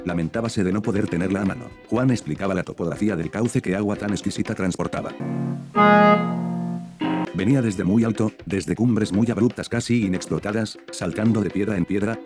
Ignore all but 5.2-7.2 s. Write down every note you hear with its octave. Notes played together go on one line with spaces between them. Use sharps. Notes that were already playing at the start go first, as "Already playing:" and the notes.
Already playing: C#3 F3 A#3
C3 F3 G#3 A#3 G#4
F3 C4 D#4 G#4